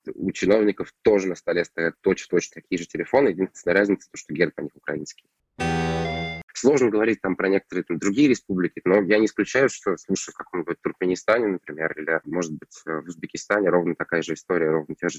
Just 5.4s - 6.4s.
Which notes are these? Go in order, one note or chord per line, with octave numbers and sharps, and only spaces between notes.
E2 B3 G4
F5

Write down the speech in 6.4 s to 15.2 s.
Сложно говорить там про некоторые там, другие республики, но я не исключаю, что, слушай, в каком-нибудь Туркменистане, например, или, может быть, в Узбекистане ровно такая же история, ровно те же